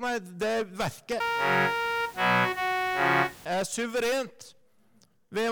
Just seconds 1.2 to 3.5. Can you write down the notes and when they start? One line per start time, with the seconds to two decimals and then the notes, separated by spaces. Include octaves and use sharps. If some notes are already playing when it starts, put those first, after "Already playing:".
Already playing: A#4
1.38 C#3 F#3
2.16 B2 F#3 F#4
2.55 F#4
2.94 C#3 F3